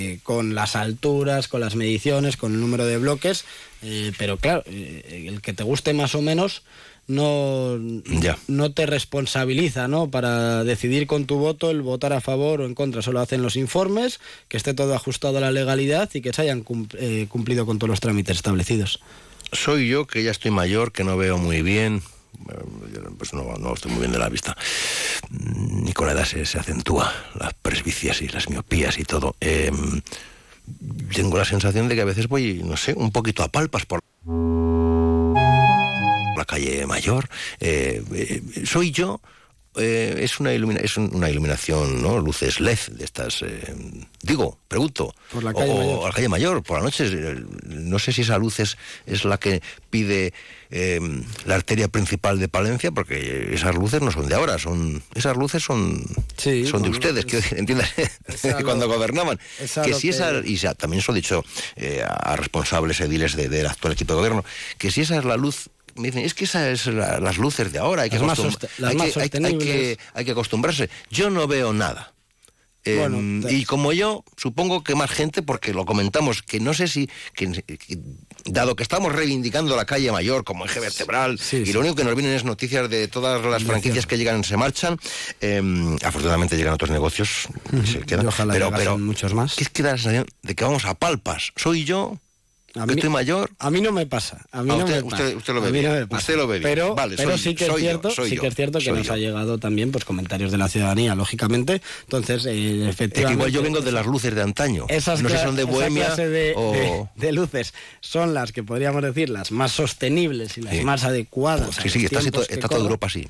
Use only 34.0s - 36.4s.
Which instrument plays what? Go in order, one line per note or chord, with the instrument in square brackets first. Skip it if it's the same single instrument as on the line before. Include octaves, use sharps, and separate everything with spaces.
[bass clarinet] E2
[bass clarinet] C3 [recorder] G#5
[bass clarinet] G3
G#2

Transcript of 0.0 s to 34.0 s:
con las alturas, con las mediciones, con el número de bloques, pero claro, el que te guste más o menos no, no te responsabiliza ¿no? para decidir con tu voto el votar a favor o en contra. Solo hacen los informes, que esté todo ajustado a la legalidad y que se hayan eh, cumplido con todos los trámites establecidos. Soy yo que ya estoy mayor, que no veo muy bien, pues no, no, estoy muy bien de la vista. Ni con la edad se, acentúa las presbicias y las miopías y todo. Em, tengo la sensación de que a veces voy, no sé, un poquito a palpas por